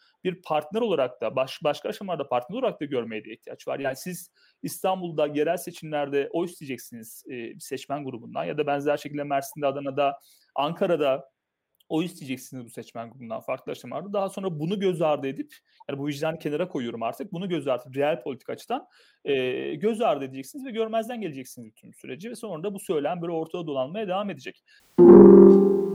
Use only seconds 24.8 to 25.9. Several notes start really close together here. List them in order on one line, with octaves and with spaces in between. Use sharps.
F3 C#4 G3 G#4